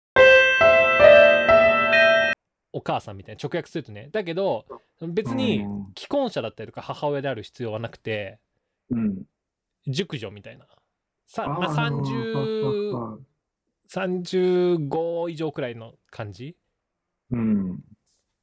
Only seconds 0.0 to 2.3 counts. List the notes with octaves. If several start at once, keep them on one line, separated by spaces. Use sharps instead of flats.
C5 G6 B6 E7 G7
E5
D5
D#5 G6 B6 E7 G7
E5
G6 A#6 D#7 G7